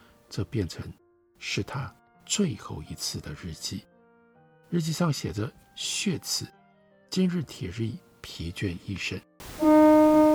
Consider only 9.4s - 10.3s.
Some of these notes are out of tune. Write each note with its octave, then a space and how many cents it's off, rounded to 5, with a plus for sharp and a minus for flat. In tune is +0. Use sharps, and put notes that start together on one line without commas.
D#4 -25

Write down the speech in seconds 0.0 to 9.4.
这变成是他最后一次的日记。日记上写着：“血刺，今日体力疲倦一身，